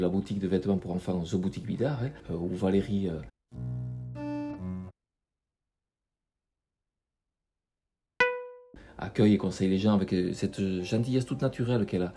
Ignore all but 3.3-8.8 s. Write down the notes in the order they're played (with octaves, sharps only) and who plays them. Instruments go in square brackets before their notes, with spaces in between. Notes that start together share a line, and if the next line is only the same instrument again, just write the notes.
[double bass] B1
D4
F#2
[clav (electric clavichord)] B4